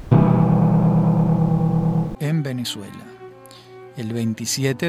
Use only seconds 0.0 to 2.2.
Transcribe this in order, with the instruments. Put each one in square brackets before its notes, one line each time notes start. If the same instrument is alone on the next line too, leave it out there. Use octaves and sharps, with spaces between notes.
[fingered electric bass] B2 D#3 E3 G3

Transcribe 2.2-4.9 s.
en Venezuela, el 27